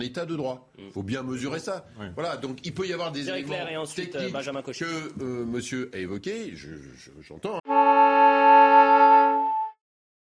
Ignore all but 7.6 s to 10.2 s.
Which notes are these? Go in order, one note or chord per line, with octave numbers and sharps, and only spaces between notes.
C#4 A4 A5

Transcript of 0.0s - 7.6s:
état de droit. Il mm. faut bien mesurer ça. Voilà. Donc, il peut y avoir des éléments euh, techniques que euh, Monsieur a évoqués. J'entends